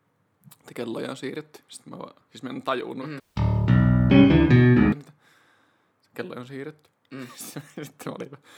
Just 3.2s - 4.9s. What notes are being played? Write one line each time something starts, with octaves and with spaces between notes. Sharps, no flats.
D1
E1 B1
C2 G#2 G3 C#4
D2 D3 E3
B2
G#1 D2 G#2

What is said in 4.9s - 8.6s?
että se kelloja on siirretty. Mm. Sitten mä olin,